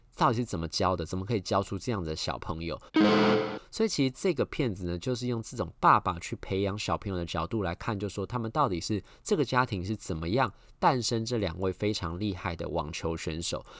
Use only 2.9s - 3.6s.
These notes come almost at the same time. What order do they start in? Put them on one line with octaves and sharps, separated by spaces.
D#4 G#3 C5 A4